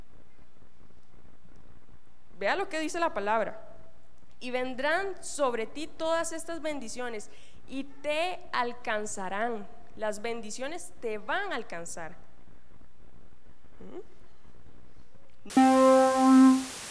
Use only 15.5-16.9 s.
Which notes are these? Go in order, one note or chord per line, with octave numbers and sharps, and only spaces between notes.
C4